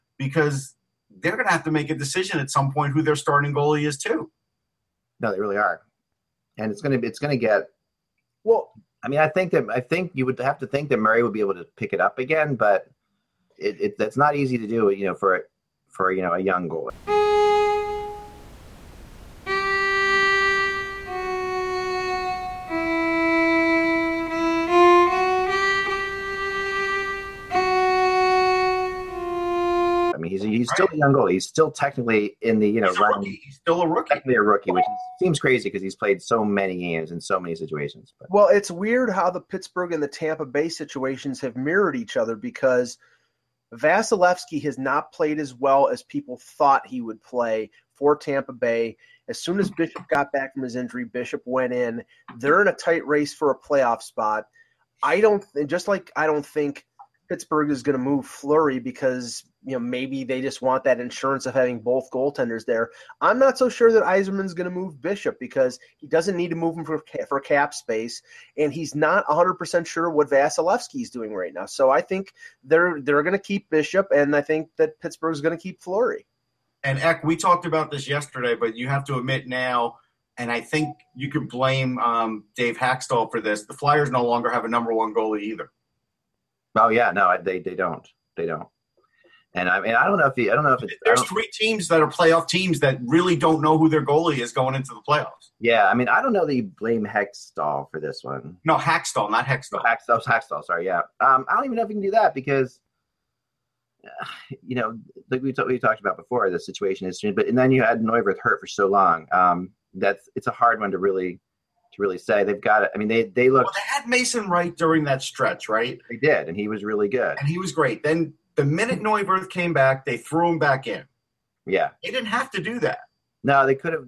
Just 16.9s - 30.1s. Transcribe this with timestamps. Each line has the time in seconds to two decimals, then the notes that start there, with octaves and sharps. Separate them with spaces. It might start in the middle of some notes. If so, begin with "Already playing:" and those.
17.09 G#4
19.48 G4
21.10 F#4
22.69 E4
24.30 E4
24.70 F4
25.09 F#4
25.50 G4
25.90 G4
27.51 F#4
29.11 F4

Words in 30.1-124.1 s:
I mean, he's he's right. still a young goal. He's still technically in the you know he's, he's still a rookie. Technically a rookie, which seems crazy because he's played so many games in so many situations. But. Well, it's weird how the Pittsburgh and the Tampa Bay situations have mirrored each other because Vasilevskiy has not played as well as people thought he would play for Tampa Bay. As soon as Bishop got back from his injury, Bishop went in. They're in a tight race for a playoff spot. I don't just like I don't think Pittsburgh is going to move Fleury because you know maybe they just want that insurance of having both goaltenders there. I'm not so sure that Yzerman's going to move Bishop because he doesn't need to move him for for cap space, and he's not 100 percent sure what Vasilevskiy is doing right now. So I think they're they're going to keep Bishop, and I think that Pittsburgh's going to keep Fleury. And Eck, we talked about this yesterday, but you have to admit now and I think you could blame um, Dave Hakstol for this. The Flyers no longer have a number one goalie either. Oh yeah, no, they they don't. They don't. And I mean, I don't know if he, I don't know if it's. There's three teams that are playoff teams that really don't know who their goalie is going into the playoffs. Yeah, I mean, I don't know that you blame Hextall for this one. No, Hakstol, not Hextall. Hakstol, Hakstol. Sorry, yeah. Um, I don't even know if you can do that because, you know, like we, t- we talked about before, the situation is strange. But and then you had Neuvirth hurt for so long. Um, that's it's a hard one to really to really say. They've got it. I mean, they they look. Well, they had Mason Wright during that stretch, right? They did, and he was really good. And he was great. Then the minute Neuvirth came back, they threw him back in. Yeah. They didn't have to do that. No, they could have.